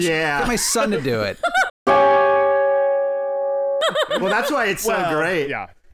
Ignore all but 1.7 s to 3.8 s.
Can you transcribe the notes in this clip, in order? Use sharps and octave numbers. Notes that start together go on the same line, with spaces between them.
G4 C#5 G5 G#5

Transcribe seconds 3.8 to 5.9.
well, that's why it's so great. Yeah,